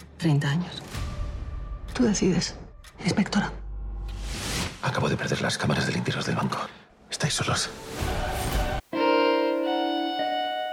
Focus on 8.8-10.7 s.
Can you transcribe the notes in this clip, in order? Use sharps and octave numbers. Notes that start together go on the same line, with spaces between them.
D4 E4 A#4 C5
F#5
D#5